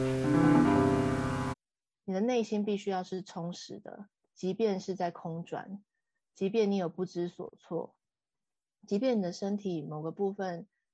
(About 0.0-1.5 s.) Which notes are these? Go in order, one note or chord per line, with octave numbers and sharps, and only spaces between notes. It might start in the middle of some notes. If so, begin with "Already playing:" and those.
Already playing: C3
D3
E3
D3
E2
G2
C3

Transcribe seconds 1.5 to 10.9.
你的内心必须要是充实的，即便是在空转，即便你有不知所措，即便你的身体某个部分